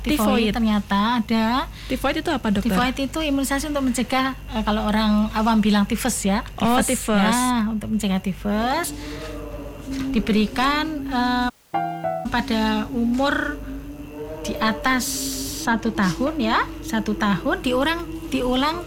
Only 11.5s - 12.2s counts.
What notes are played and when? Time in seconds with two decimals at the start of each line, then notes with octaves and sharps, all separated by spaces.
11.73 E3 F5 G5
12.04 E5 F#5